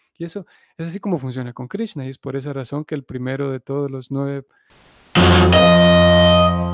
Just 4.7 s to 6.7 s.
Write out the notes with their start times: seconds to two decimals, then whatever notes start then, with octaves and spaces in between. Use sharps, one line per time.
5.17 F2 F3 F#3
5.54 F2 F3 D#5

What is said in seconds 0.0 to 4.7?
Y eso es así como funciona con Krishna, y es por esa razón que el primero de todos los nueve